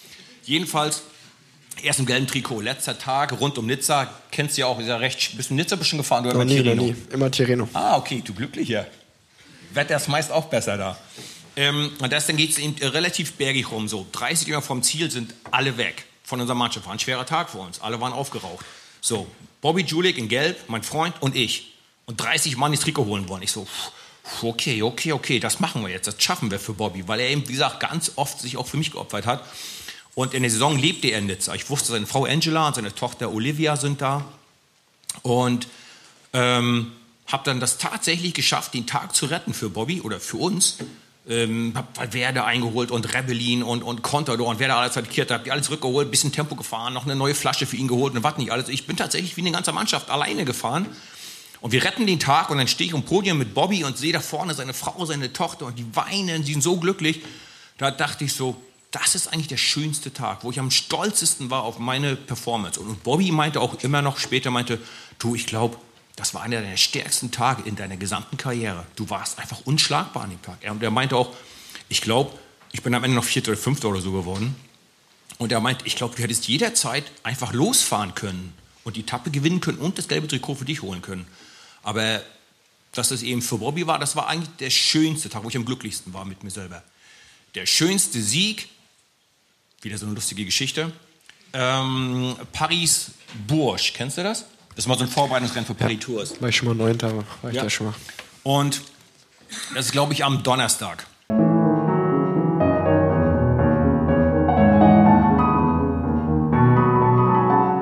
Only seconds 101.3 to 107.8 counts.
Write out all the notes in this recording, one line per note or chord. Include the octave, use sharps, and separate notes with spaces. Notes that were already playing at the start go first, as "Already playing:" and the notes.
Already playing: A2 C#5 E5
E3
D#3
F#3
C#3
E3
F#2 D#5
D#3 C#5
E2 C#5
B2
D#2 C#5
C#3
E2 C#5
D#3
F#5
G#2 C#5 E5
G#5
E3 D#5 F#5
D#2 F#5 A5
A5 C#6
C#3
B5 D#6
E2
C#3
D#2
D#3
B2 A5 C#6
F#3 B5 D#6
B5
B2 A5 C#6
B5 D#6
F#3 A5
G#5 B5
C#3 F#5 A5